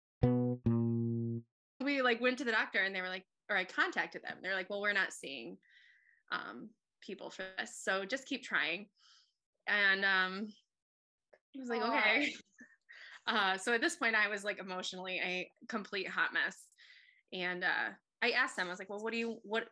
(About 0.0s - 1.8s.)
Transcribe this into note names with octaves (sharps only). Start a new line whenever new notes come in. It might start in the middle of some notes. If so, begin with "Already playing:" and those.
B2 B3
A#2